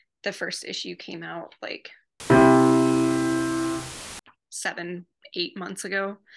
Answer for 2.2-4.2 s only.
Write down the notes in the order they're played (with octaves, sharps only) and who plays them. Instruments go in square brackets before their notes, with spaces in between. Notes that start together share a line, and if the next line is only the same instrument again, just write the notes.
[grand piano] C3 [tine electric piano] E4